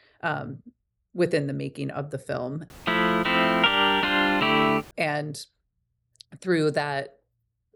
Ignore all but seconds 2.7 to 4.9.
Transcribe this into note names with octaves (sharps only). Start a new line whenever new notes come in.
F3 A3 E4
F3 A3 C4 E4
G3 D4 G4 A#4
G3 D4 F4 C5
D3 A3 E4 G4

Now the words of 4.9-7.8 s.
And through that